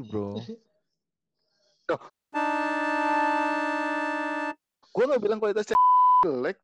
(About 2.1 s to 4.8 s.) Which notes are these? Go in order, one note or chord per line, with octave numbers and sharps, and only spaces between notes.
D4 D#4 A5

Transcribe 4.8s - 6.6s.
gue nggak bilang kualitasnya jelek